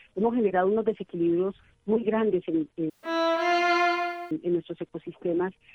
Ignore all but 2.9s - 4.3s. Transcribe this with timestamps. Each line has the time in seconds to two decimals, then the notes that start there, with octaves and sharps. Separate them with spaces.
3.05 E4
3.39 F4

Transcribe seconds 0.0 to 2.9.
Hemos generado unos desequilibrios muy grandes en,